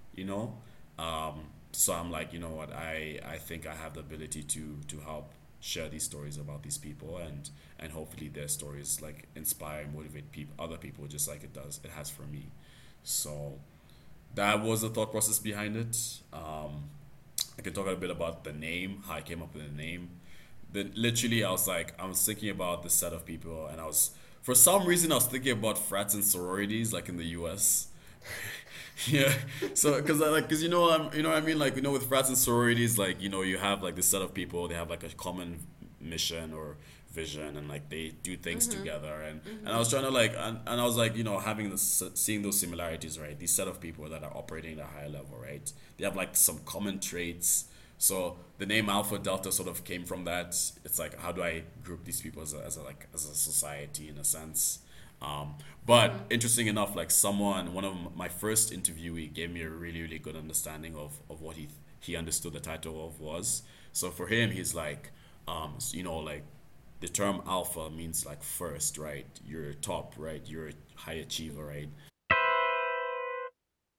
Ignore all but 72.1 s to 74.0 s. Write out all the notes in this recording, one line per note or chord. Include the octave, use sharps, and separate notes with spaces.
B4 C5 E5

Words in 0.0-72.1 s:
you know. Um, so I'm like, you know what? I I think I have the ability to to help share these stories about these people and and hopefully their stories like inspire and motivate people other people just like it does it has for me. So that was the thought process behind it. Um, I can talk a bit about the name, how I came up with the name. Then literally, I was like, I was thinking about the set of people, and I was, for some reason, I was thinking about frats and sororities, like in the U.S. yeah, so because I like, because you know, I'm, you know what I mean, like you know, with frats and sororities, like you know, you have like this set of people, they have like a common mission or vision and like they do things together. And and I was trying to like and, and I was like you know having this seeing those similarities right? These set of people that are operating at a higher level right? They have like some common traits. So the name Alpha Delta sort of came from that. It's like how do I group these people as a, as a like as a society in a sense? Um, but interesting enough like someone one of my first interviewee gave me a really really good understanding of of what he he understood the title of was. So for him he's like um, you know like the term alpha means like first, right? You're top, right? You're a high achiever, right?